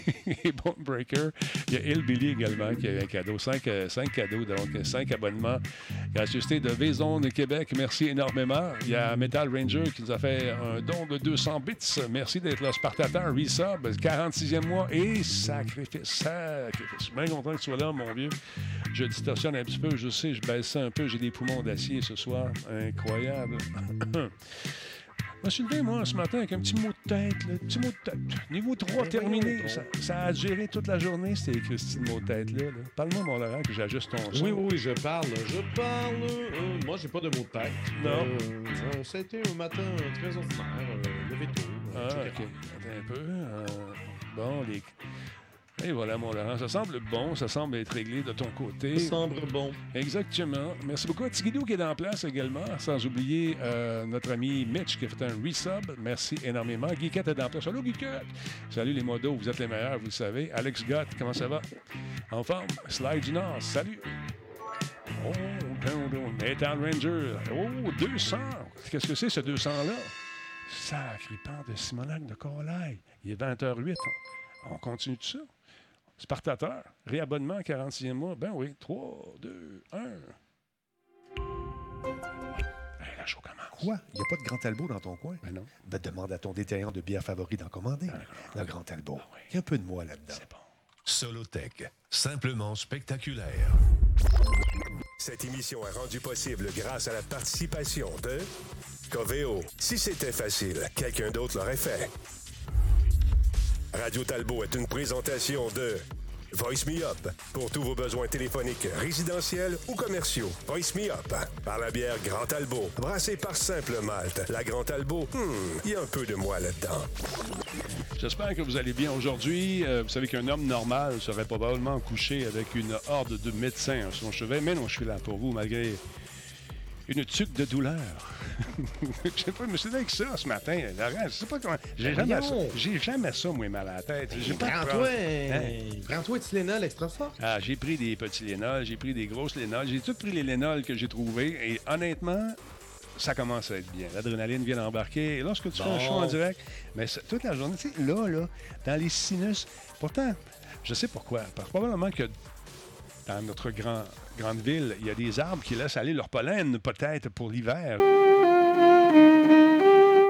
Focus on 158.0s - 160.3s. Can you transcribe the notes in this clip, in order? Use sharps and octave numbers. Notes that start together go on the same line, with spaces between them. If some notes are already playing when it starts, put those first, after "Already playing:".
Already playing: G4
F4
F4
D#4
D#4
G4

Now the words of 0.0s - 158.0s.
Et Bone Breaker. Il y a Hillbilly également qui a un cadeau. Cinq, euh, cinq cadeaux, donc euh, cinq abonnements. Gracieuseté de V-Zone Québec. Merci énormément. Il y a Metal Ranger qui nous a fait un don de 200 bits. Merci d'être là. Spartateur, resub, 46e mois. Et sacrifice, sacrifice. Je suis bien content que tu sois là, mon vieux. Je distorsionne un petit peu. Je sais, je baisse ça un peu. J'ai des poumons d'acier ce soir. Incroyable. Je me suis levé, moi, ce matin, avec un petit mot de tête. là, petit mot de tête. Niveau 3 terminé. Ça, ça a géré toute la journée, ces Christine mot de tête-là. là. Parle-moi, mon Laurent, que j'ajuste ton son. Oui, oui, je parle. Je parle. euh, moi, j'ai pas de mots de tête. Non. Euh, ça a été un matin très ordinaire. Euh, levé tôt. euh, Ah. OK. Attends un peu. Euh, bon, les... Et voilà, mon Laurent. Ça semble bon. Ça semble être réglé de ton côté. Ça semble bon. Exactement. Merci beaucoup à Tigidou qui est en place également. Sans oublier euh, notre ami Mitch qui a fait un resub. Merci énormément. Guiquette est en place. Salut Guiquette. Salut les modos. Vous êtes les meilleurs, vous le savez. Alex Gott, comment ça va? En forme. Slide du Nord. Salut. Oh, down, down. Metal Ranger. Oh, 200. Qu'est-ce que c'est ce 200-là? Sacré pan de Simonac de Corlaille. Il est 20h08. On, on continue tout ça? Spartateur, réabonnement 46e mois. Ben oui, 3, 2, 1. Hey, la show commence. Quoi? Il n'y a pas de Grand Talbot dans ton coin? Ben non. Ben, demande à ton détaillant de bière favori d'en commander. Le Grand Talbot. Il y a un peu de moi là-dedans. C'est bon. Solotech, simplement spectaculaire. Cette émission est rendue possible grâce à la participation de Coveo. Si c'était facile, quelqu'un d'autre l'aurait fait. Radio Talbot est une présentation de Voice Me Up pour tous vos besoins téléphoniques résidentiels ou commerciaux. Voice Me Up par la bière Grand Talbot, brassée par Simple Malte. La Grand Talbot, hmm, il y a un peu de moi là-dedans. J'espère que vous allez bien aujourd'hui. Euh, vous savez qu'un homme normal serait probablement couché avec une horde de médecins à son chevet, mais non, je suis là pour vous malgré une tuque de douleur. Je sais pas, je me suis dit avec ça ce matin, Laurent. Je sais pas comment. J'ai jamais ça. J'ai jamais ça, moi, mal à la tête. De Prends-toi un... Prends-toi Tylenol extra fort. Ah, j'ai pris des petits Lénols, j'ai pris des grosses Lénols, j'ai tout pris les Lénols que j'ai trouvés et honnêtement, ça commence à être bien. L'adrénaline vient d'embarquer. Et lorsque tu fais un show en direct, mais toute la journée, tu sais, là, là, dans les sinus, pourtant, je sais pourquoi. Parce que probablement que dans notre grand, grande ville, il y a des arbres qui laissent aller leur pollen, peut-être pour l'hiver.